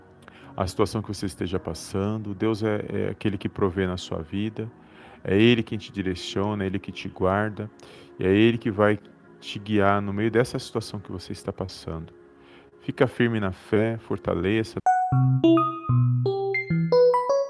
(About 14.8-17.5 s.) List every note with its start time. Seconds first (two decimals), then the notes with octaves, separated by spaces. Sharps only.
14.86 F#5
15.12 C3
15.44 E4
15.57 D#6
15.89 B2
16.26 G4
16.54 C7
16.70 E3
16.92 B4
17.14 B5
17.29 C#5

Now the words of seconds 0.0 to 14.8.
a situação que você esteja passando, Deus é, é aquele que provê na sua vida, é Ele quem te direciona, é Ele que te guarda, e é Ele que vai te guiar no meio dessa situação que você está passando. Fica firme na fé, fortaleça,